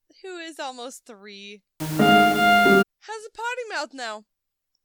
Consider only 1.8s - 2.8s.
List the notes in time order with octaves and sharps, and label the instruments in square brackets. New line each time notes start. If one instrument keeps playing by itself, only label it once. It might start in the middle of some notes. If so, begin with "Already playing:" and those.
Already playing: [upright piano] D#3
[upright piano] G#3 [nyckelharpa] F5
[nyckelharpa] F5
[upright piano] G3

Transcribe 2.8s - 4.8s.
has a potty mouth now.